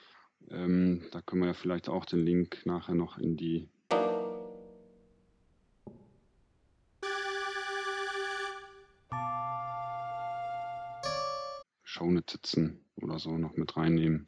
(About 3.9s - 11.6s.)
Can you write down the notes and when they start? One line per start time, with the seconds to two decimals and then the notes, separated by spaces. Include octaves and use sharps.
3.91 E3 F#3 A#3 D4 D#4
7.02 G4 D6 F#6 G#6 A6
9.12 B2 F5 A5 D6
11.03 C#5 D5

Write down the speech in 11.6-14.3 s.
Shownotizen oder so noch mit reinnehmen.